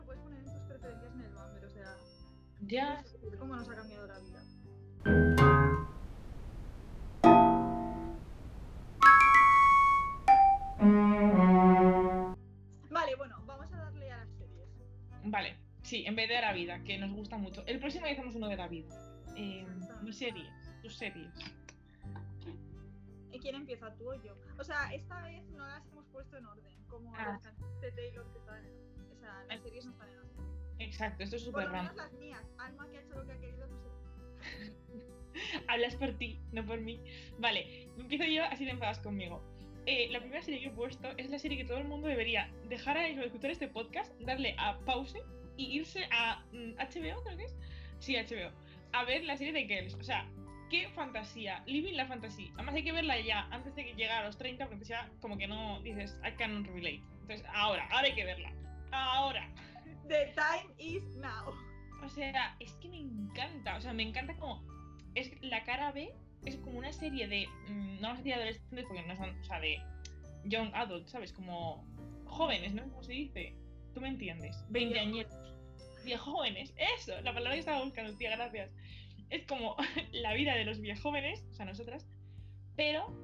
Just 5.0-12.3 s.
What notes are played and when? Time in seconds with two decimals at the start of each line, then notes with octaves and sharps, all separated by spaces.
5.06 E2 D#3 G#3 G6
5.38 C#3 C6 D#6
7.24 A#1 C3 E4 F5 A5 D#6
9.03 C#6 E6 G#6
9.21 D7
9.35 B6
10.28 G5
10.80 G#3
11.35 F#3